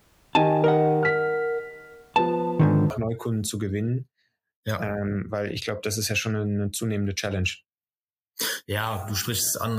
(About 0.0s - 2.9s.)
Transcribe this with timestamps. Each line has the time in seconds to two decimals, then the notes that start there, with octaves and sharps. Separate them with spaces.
0.35 D#3 D#4 G4 G#5 A5
0.64 A#4 D#5 F#5
1.03 F6 B6
2.16 F3 B3 A5
2.59 G#2 D3 D#3